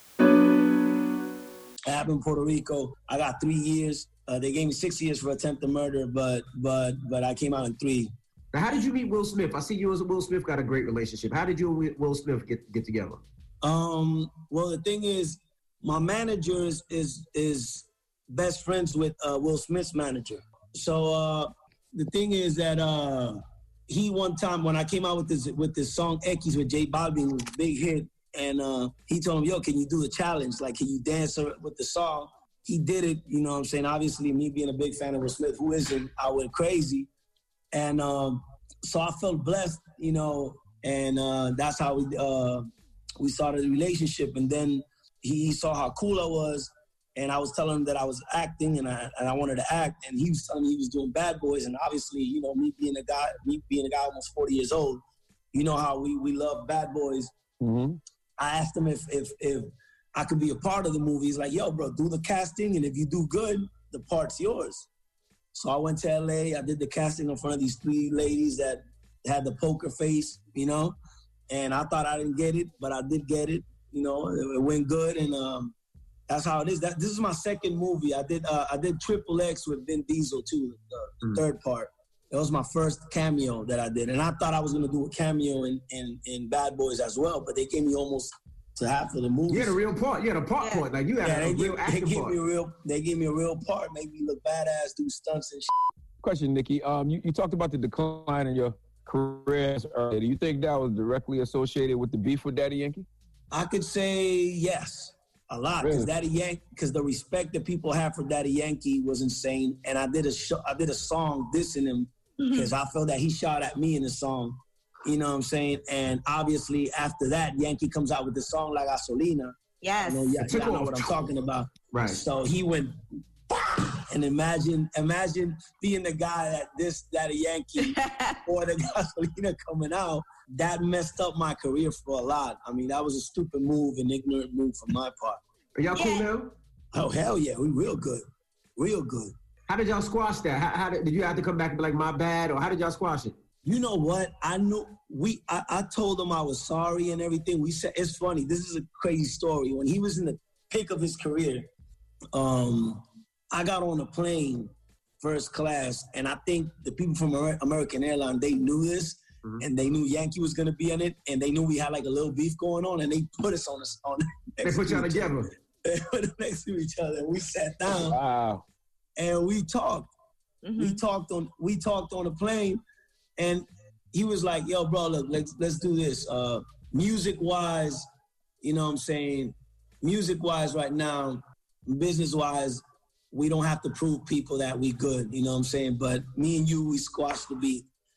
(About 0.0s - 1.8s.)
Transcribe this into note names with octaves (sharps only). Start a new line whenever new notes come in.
F#3 B3 D4 B4 C#5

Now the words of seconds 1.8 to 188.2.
It happened in Puerto Rico. I got three years. Uh, they gave me six years for attempted murder, but but but I came out in three. Now, how did you meet Will Smith? I see you as Will Smith got a great relationship. How did you and Will Smith get get together? Um, well, the thing is, my manager is is, is best friends with uh, Will Smith's manager. So uh, the thing is that uh, he one time when I came out with this with this song Equis with J Balvin was a big hit, and uh, he told him, "Yo, can you do the challenge? Like, can you dance with the song?" He did it. You know what I'm saying? Obviously, me being a big fan of Will Smith, who isn't, I went crazy. And um, so I felt blessed, you know, and uh, that's how we uh, we started a relationship. And then he saw how cool I was, and I was telling him that I was acting and I, and I wanted to act, and he was telling me he was doing Bad Boys. And obviously, you know, me being a guy, me being a guy almost 40 years old, you know how we we love Bad Boys. Mm-hmm. I asked him if if if I could be a part of the movie. He's like, "Yo, bro, do the casting, and if you do good, the part's yours." So I went to LA. I did the casting in front of these three ladies that had the poker face, you know, and I thought I didn't get it, but I did get it. You know, it, it went good, and um, that's how it is. That this is my second movie. I did uh, I did Triple X with Vin Diesel too, the, the third part. It was my first cameo that I did, and I thought I was gonna do a cameo in in, in Bad Boys as well, but they gave me almost to half of the movie. You had a real part. You had a part part. Like you had Yeah, a real give, they acting give part. me a real they give me a real part, made me look badass, do stunts and shit. Question, Nicky. Um, you, you talked about the decline in your career earlier. Do you think that was directly associated with the beef with Daddy Yankee? I could say yes, a lot, because Really? Daddy Yankee, because the respect that people have for Daddy Yankee was insane, and I did a show, I did a song dissing him mm-hmm. because I felt that he shot at me in the song. You know what I'm saying? And obviously, after that, Yankee comes out with the song La Gasolina. Yes. You know, yeah, It took y'all know what I'm talking about. Right. So he went, and imagine, imagine being the guy that this Daddy Yankee or the Gasolina coming out. That messed up my career for a lot. I mean, that was a stupid move, an ignorant move from my part. Are y'all cool now? Oh hell yeah, we real good, real good. How did y'all squash that? How, how did, did you have to come back and be like, my bad, or how did y'all squash it? You know what? I knew we. I, I told him I was sorry and everything. We said it's funny. This is a crazy story. When he was in the peak of his career, um, I got on a plane, first class, and I think the people from American Airlines they knew this, and they knew Yankee was gonna be in it, and they knew we had like a little beef going on, and they put us on us on. They put y'all together. They put us next to each other, we sat down Wow. and we talked. We talked on we talked on the plane, and he was like, "Yo, bro, look, let's let's do this. Uh, music wise, you know, what I'm saying, music wise, right now, business wise, we don't have to prove people that we good. You know, what I'm saying, but me and you, we squashed the beef,